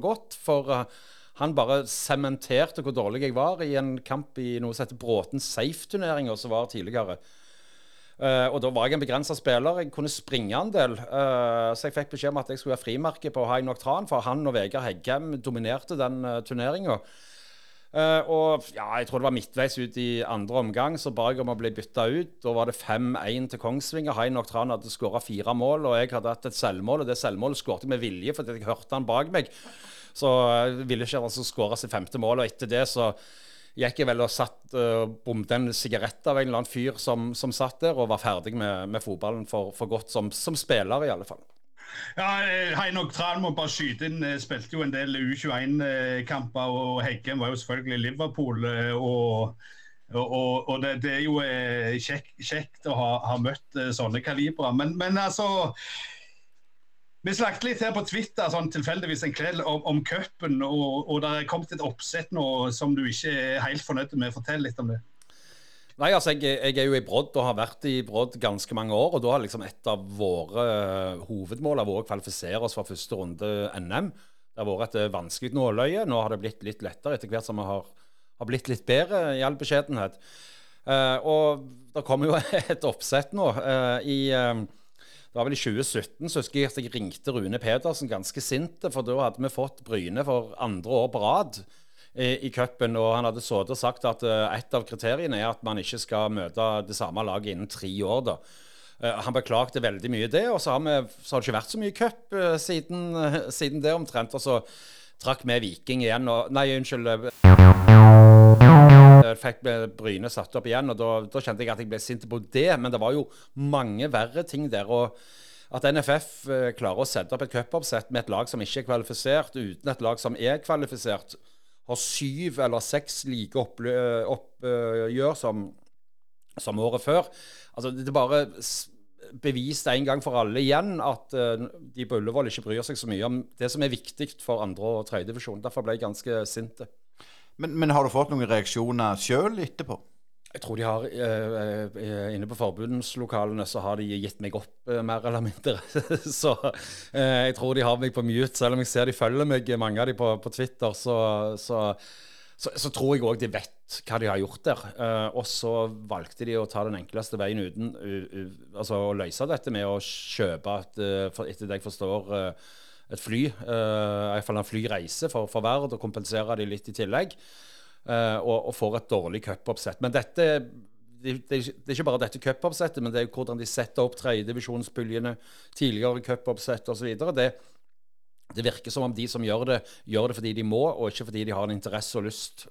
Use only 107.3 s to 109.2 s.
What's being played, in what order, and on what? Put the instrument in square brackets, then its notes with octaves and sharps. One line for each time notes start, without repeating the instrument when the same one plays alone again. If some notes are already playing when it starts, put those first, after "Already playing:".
[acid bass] F#2
F#2
A2
B2
E3
D3
C#3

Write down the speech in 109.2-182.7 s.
fikk Bryne satt opp igjen. og da, da kjente jeg at jeg ble sint på det, men det var jo mange verre ting der. og at NFF eh, klarer å sette opp et cupoppsett med et lag som ikke er kvalifisert, uten et lag som er kvalifisert, har syv eller seks like oppgjør opp, som, som, året før. Altså, det er bare bevist en gang for alle igjen at uh, de på Ullevål ikke bryr seg så mye om det som er viktig for andre- og tredjedivisjon. Derfor ble jeg ganske sint. Men, men har du fått noen reaksjoner sjøl etterpå? Jeg tror de har eh, eh, Inne på forbundslokalene så har de gitt meg opp, eh, mer eller mindre. så eh, jeg tror de har meg på mute, selv om jeg ser de følger meg, mange av de på, på Twitter. Så, så, så, så, tror jeg òg de vet hva de har gjort der. Eh, og så valgte de å ta den enkleste veien uten uh, uh, Altså å løse dette med å kjøpe et, uh, etter det jeg forstår, et fly. Uh, Iallfall en flyreise for, for Verd, og kompensere de litt i tillegg. Uh, og, og, får et dårlig cupoppsett. Men dette det, det, er ikke bare dette cupoppsettet, men det er hvordan de setter opp tredjedivisjonspuljene, tidligere cupoppsett osv. Det, det virker som om de som gjør det, gjør det fordi de må, og ikke fordi de har en interesse og lyst.